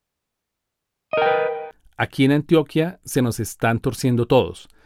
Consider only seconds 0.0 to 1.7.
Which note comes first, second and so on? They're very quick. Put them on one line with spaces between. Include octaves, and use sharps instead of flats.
D#5 A#4 G5 B4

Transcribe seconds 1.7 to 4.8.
Aquí en Antioquia se nos están torciendo todos.